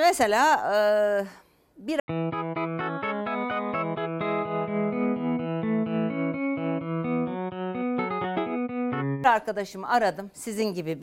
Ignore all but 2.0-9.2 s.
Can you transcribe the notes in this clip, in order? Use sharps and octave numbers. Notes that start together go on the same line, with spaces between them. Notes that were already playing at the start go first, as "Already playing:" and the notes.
E3
E3 E4 G#4
E3 E4 G#4
C#4 F#4 A4
G#3 A4 C#5
B3 E5 G#5
G#3 D#5 F#5
E3 C#5 E5
E3 E4 G#4
G#3 E4 G#4
E3
G#3
B3
E3
E3
A3
E3
C#4
C#4
E3
E3
B3
F#3
F#3
B3
F#3 A4
G#4
F#3 F#4
E4 G#4
B3
B3
C#3 F#4 A4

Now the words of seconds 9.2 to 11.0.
arkadaşımı aradım. Sizin gibi